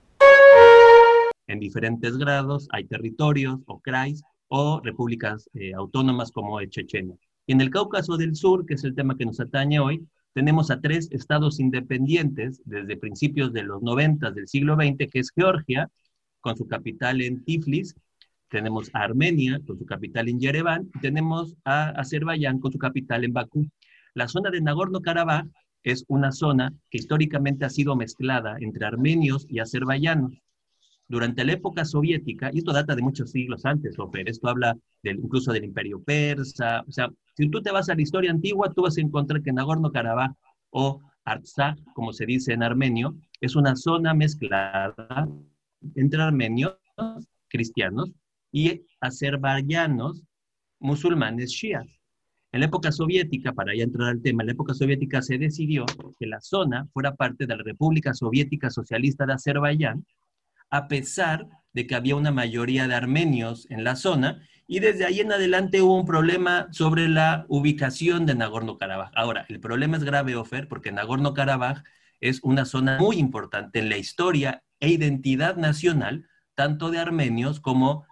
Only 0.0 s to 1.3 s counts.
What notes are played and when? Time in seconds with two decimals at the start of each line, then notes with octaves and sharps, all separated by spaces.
0.21 C#5
0.53 A#4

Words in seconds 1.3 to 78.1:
en diferentes grados, hay territorios o krais o repúblicas eh, autónomas como Chechenia. Y en el Cáucaso del Sur, que es el tema que nos atañe hoy, tenemos a tres estados independientes desde principios de los 90 del siglo XX, que es Georgia, con su capital en Tiflis, tenemos a Armenia, con su capital en Yerevan, y tenemos a Azerbaiyán, con su capital en Bakú. La zona de Nagorno-Karabaj es una zona que históricamente ha sido mezclada entre armenios y azerbaiyanos. Durante la época soviética, y esto data de muchos siglos antes, Ofer, esto habla incluso del imperio persa, o sea, si tú te vas a la historia antigua, tú vas a encontrar que Nagorno-Karabaj o Artsakh, como se dice en armenio, es una zona mezclada entre armenios cristianos y azerbaiyanos musulmanes shias. En la época soviética, para ya entrar al tema, en la época soviética se decidió que la zona fuera parte de la República Soviética Socialista de Azerbaiyán, a pesar de que había una mayoría de armenios en la zona y desde ahí en adelante hubo un problema sobre la ubicación de Nagorno-Karabaj. Ahora, el problema es grave, Ofer, porque Nagorno-Karabaj es una zona muy importante en la historia e identidad nacional, tanto de armenios como